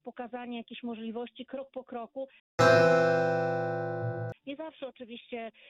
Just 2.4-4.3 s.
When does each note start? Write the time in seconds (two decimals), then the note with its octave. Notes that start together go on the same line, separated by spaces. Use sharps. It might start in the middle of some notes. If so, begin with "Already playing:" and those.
2.59 A#2 E3 C4 G5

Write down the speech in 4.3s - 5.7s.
Nie zawsze oczywiście,